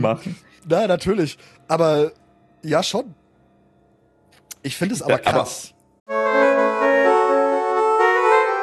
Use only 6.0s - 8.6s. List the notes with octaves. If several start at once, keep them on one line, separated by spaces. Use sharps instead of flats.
A3 C#5
C5
C#4
B4
A3 B4
C#4 A#4
F#4 A4
C#4
F#4
A4
F#4 A#4
B4
A4
C5
G4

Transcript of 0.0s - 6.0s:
machen. Na, natürlich. Aber ja, schon. Ich finde es aber Ja, aber- krass.